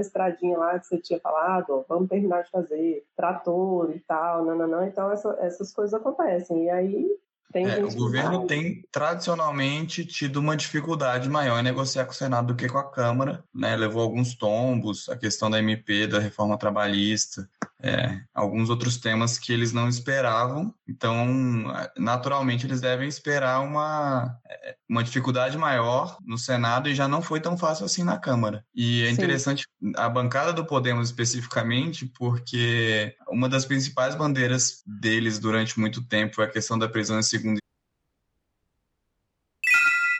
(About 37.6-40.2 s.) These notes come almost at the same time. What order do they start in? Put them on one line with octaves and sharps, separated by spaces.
E7 B6 D#7 F6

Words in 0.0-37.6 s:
estradinha lá que você tinha falado, ó, vamos terminar de fazer, trator e tal, não, não, não. Então essa, essas coisas acontecem. E aí Tem É, o governo tem tradicionalmente tido uma dificuldade maior em negociar com o Senado do que com a Câmara, né? Levou alguns tombos, a questão da MP, da reforma trabalhista, é, alguns outros temas que eles não esperavam. Então, naturalmente, eles devem esperar uma, é, uma dificuldade maior no Senado e já não foi tão fácil assim na Câmara. E é Sim. interessante a bancada do Podemos especificamente, porque uma das principais bandeiras deles durante muito tempo foi a questão da prisão em segunda